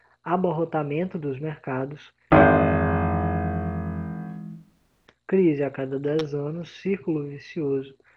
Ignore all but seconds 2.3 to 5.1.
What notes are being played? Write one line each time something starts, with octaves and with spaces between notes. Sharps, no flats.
G#1 F2 D#3 E3 G#3 C5